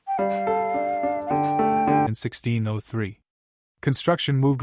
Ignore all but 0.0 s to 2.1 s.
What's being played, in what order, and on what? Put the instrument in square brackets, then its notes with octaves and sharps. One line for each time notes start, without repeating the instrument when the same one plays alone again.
[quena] G5
[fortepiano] G3 [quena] F5
[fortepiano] A4
D4
D4
[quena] F5
[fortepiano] D3 [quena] G5
[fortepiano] A3
D3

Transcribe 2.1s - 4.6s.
in 1603. Construction moved